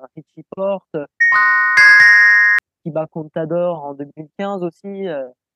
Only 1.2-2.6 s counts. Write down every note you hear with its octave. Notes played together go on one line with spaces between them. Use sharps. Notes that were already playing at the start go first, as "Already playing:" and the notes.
Already playing: A#6 C#7
C6 D#6 F#6
C6 F#6 G#6 C7
G#6
A#6